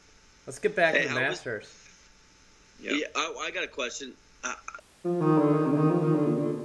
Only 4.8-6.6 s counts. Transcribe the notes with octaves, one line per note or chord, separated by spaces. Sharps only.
F3
D#3
D3
D#3
C3
D3
D#3
F3
D#3
D3
A#2
D3